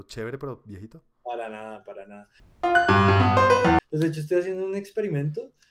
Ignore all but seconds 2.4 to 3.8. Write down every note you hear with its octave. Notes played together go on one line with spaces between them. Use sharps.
F4
F#6
G2
G2
B3
C5
B4
E2